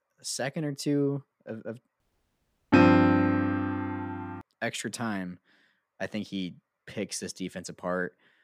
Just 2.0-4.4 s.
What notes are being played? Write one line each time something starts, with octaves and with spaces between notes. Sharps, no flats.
G2 F3 C4 D#7